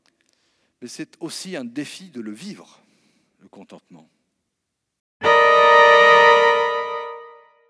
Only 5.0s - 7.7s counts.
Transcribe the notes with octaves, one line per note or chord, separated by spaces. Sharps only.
A4 A#4 D5 D#5 A#5 B5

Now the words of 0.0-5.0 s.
mais c'est aussi un défi de le vivre, le contentement.